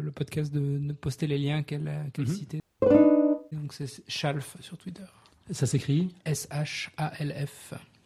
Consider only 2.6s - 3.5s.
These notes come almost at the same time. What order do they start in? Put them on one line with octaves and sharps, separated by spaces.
C5 B4 D4 D#4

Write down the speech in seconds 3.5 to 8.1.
Donc c'est Chalf sur Twitter. Ça s'écrit? S-H-A-L-F.